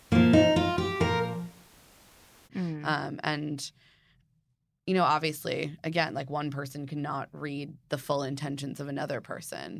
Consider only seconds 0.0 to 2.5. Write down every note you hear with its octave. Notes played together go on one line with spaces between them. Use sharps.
A#2 F3 A#3
D#4
F4
G4
A#2 F3 A#4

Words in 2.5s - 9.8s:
Mm. Um, and you know, obviously, again, like one person cannot read the full intentions of another person,